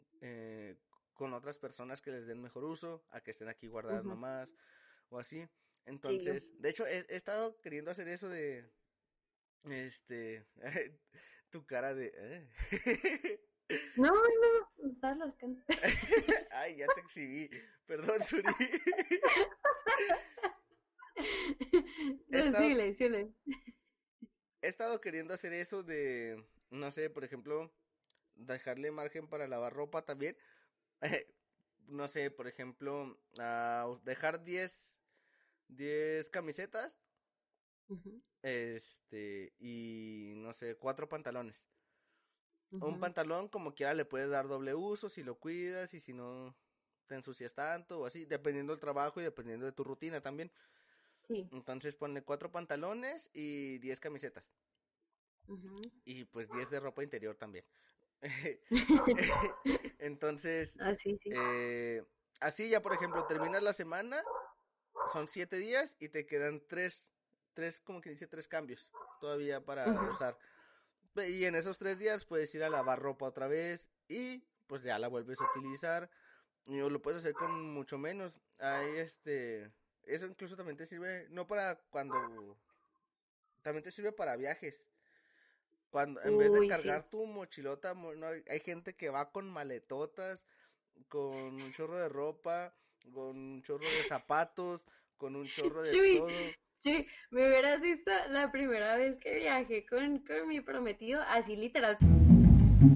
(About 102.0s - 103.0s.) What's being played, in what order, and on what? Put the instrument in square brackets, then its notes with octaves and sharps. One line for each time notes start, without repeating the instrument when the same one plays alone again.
[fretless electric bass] E1 E2 A2 E3
D#2
G#1 A2 F3 A#3
D1 G1 C2
G#1
C#3 C4 C#4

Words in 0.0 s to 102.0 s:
eh, con otras personas que les den mejor uso, a que estén aquí guardadas nomás, o así. Entonces, de hecho, he, he estado queriendo hacer eso de, este, tu cara de... eh. No, no, estás rascando. Ay, ya te exhibí. Perdón, Suri. Estaba- Síguele, síguele. He estado queriendo hacer eso de, no sé, por ejemplo, dejarle margen para lavar ropa también. no sé, por ejemplo, ah, dejar 10, 10 camisetas, este, y no sé, cuatro pantalones. Un pantalón como quiera le puedes dar doble uso si lo cuidas y si no te ensucias tanto o así, dependiendo del trabajo y dependiendo de tu rutina también. Sí. Entonces ponle cuatro pantalones y 10 camisetas. Y pues 10 de ropa interior también. Entonces, Ah, sí, eh, así ya por ejemplo, terminas la semana, son 7 días y te quedan 3, tres, como que dice, tres cambios todavía para usar. Y en esos tres días puedes ir a lavar ropa otra vez y pues ya la vuelves a utilizar. Y lo puedes hacer con mucho menos. Ahí este, eso incluso también te sirve, no para cuando, también te sirve para viajes. Cuando, en vez de sí. cargar tu mochilota, no, hay gente que va con maletotas, con un chorro de ropa, con un chorro de zapatos, con un chorro de Chuy, todo. Sí, me hubieras visto la primera vez que viajé con, con mi prometido, así literal